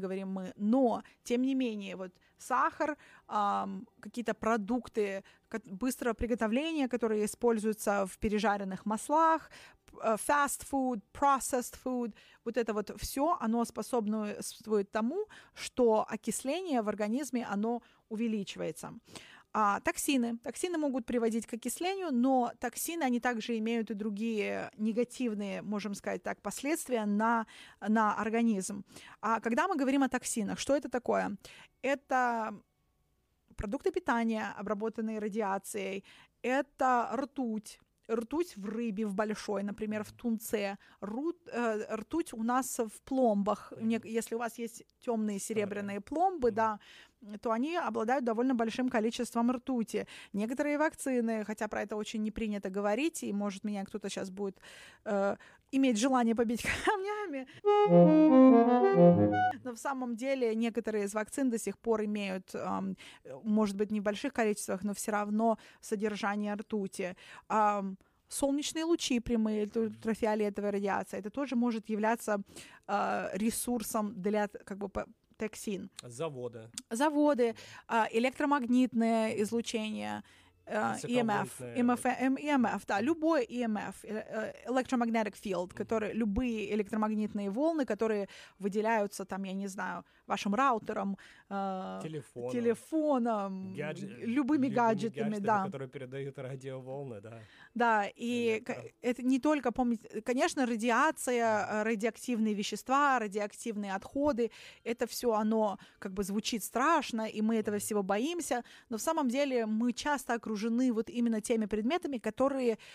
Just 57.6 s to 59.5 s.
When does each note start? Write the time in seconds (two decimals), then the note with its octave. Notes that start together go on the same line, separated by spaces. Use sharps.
57.66 G#4
57.87 F3
58.04 D#4
58.29 C4
58.49 A#3
58.64 B3
58.82 G4
58.94 F3
59.12 G#2
59.32 F#5